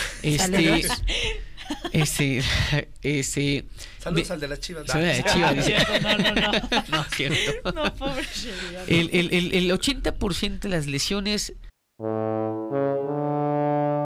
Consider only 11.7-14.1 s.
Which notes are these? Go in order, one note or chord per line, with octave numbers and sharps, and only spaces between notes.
A2
C#3
D3